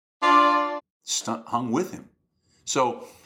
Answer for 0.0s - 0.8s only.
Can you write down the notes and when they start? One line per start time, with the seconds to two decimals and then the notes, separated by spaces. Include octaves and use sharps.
0.22 D4 F4 D5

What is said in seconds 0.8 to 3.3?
hung with him. So